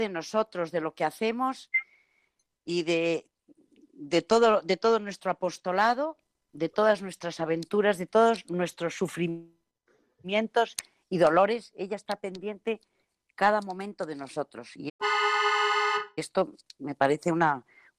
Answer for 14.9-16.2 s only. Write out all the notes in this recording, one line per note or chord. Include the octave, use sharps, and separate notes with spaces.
G#4 A5 B5 C6 F#6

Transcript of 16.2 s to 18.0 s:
esto me parece una,